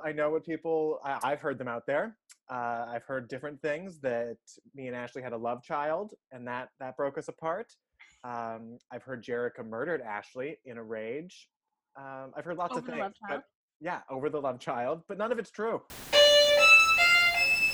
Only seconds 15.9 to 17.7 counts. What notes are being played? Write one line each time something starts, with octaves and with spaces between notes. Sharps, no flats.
D5
E6
F5
E7